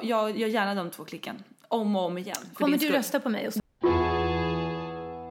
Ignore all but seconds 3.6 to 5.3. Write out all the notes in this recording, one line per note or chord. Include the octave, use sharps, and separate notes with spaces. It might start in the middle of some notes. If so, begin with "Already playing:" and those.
E2 B3 E4 F4 G#4 C#5 A5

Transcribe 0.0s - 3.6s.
jag gör gärna de två klicken. Om och om igen. Kommer du skull. rösta på mig, Jossan?